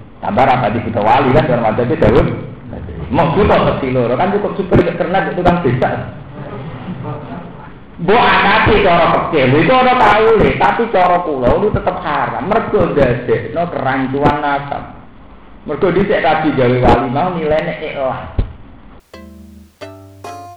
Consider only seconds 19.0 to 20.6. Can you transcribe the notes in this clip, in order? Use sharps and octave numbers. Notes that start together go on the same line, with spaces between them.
D#2 G3 A3 E4 C5
G2 G3 D4 E5
D3 C#4 F4 G#4